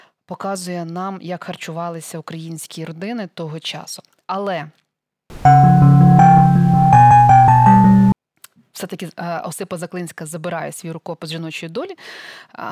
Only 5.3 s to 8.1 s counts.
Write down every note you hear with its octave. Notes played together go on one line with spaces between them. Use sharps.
C#3 F#5
F3
C#3
F3
C#3 G5
C#3
F3
C#3
B2 G#5
B2 G#5
B2 G5
B2 A5
G3 A5
G3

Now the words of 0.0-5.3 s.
Показує нам, як харчувалися українські родини того часу. Але